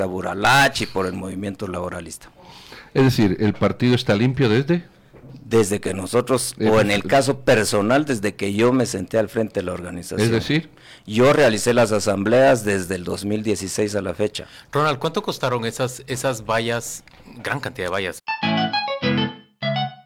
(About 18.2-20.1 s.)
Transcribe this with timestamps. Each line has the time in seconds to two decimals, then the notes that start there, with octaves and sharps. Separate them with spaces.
18.28 A5
18.43 A2 E3 A3 C#4 E4 G#5
18.57 F#5
18.73 G#5
18.88 C#5
19.02 F#2 C#3 G#3 B3 E4 B4
19.18 A4
19.62 C#3 G#3 E5
19.76 F#5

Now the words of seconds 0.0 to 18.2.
Buralach y por el movimiento laboralista. Es decir, ¿el partido está limpio desde? Desde que nosotros, o en el caso personal, desde que yo me senté al frente de la organización. Es decir, yo realicé las asambleas desde el 2016 a la fecha. Ronald, ¿cuánto costaron esas, esas vallas, gran cantidad de vallas,